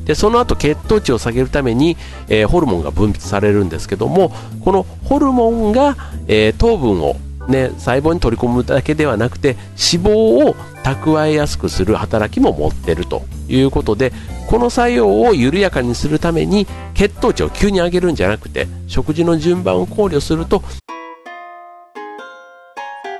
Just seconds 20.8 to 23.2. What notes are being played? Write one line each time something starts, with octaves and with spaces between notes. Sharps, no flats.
E4 B4 A#5 C#6
F4 D#5
D#4 G#4 C6
C5 F5
C#5 G#5 A#5 C6
G4 F5 F#5 G#5